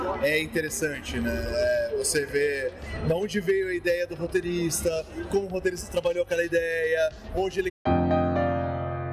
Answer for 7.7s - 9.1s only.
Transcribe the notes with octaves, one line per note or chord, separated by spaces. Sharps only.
F1 F2 D3 F3 D#5 G5
D#5 G5
D5 F5